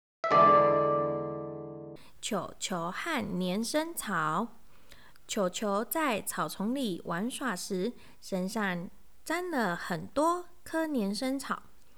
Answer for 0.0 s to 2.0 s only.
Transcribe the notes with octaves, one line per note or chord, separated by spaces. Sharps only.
E5
E2 D3 G#3 D5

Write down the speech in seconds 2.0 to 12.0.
《球球和年生草》。球球在草丛里玩耍时，身上沾了很多颗年生草。